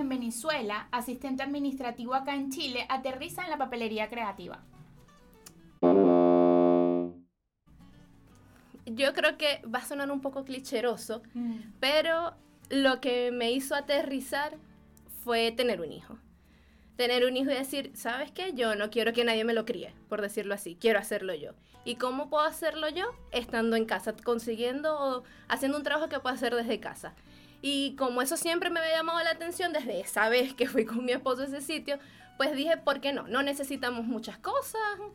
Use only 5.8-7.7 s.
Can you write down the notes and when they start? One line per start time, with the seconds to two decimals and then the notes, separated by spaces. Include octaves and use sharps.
5.82 F2
5.93 G2
6.04 F2